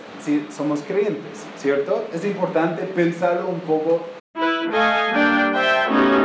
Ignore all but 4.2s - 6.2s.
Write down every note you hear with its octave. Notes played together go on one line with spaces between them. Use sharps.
E4 B4
A3 A4 D#5 F5 G#5
G3 A#3 D4 G5
C5 E5 G5 A5
A3 B3 C#4 D#4 F#4 G4